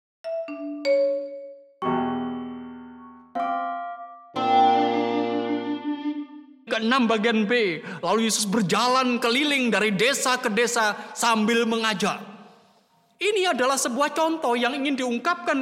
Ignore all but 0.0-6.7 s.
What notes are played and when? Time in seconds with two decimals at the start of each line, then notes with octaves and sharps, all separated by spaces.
0.24 E5
0.48 D4
0.85 C#5
1.82 E2 B2 G3 C#6
3.35 C4 F5 D6
4.36 A#2 C4 D4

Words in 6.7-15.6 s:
ke-6 bagian B. Lalu Yesus berjalan keliling dari desa ke desa sambil mengajak. Ini adalah sebuah contoh yang ingin diungkapkan